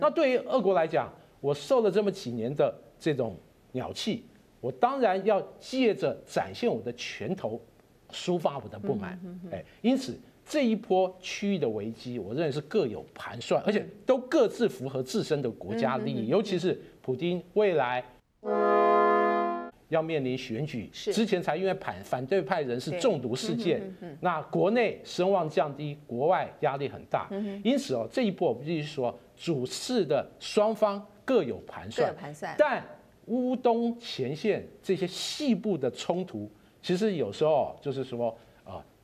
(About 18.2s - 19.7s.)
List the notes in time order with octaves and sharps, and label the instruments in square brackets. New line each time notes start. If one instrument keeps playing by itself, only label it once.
[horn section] G#3 B3 F4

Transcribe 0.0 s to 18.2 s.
那对于俄国来讲，我受了这么几年的这种鸟气。我当然要借着展现我的拳头，抒发我的不满。哎，因此这一波区域的危机，我认为是各有盘算，而且都各自符合自身的国家利益。尤其是普京未来